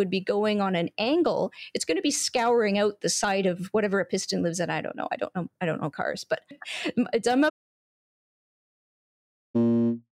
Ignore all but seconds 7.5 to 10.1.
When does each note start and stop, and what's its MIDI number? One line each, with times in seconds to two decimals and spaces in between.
9.55 9.91 46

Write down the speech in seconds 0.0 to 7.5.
would be going on an angle. It's going to be scouring out the side of whatever a piston lives in. I don't know. I don't know. I don't know cars, but I'm a